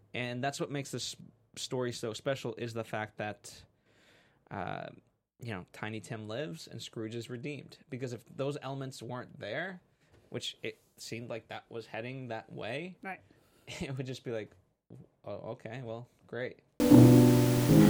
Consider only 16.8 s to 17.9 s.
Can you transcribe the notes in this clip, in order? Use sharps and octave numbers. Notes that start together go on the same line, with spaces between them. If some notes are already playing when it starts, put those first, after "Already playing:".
Already playing: B3 D4
B2 B3 D4 F4
D#3 G#3 C4 D#4